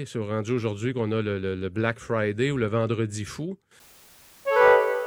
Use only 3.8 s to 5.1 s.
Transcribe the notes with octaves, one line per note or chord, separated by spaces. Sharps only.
G4 A4 B4 C#5 D#5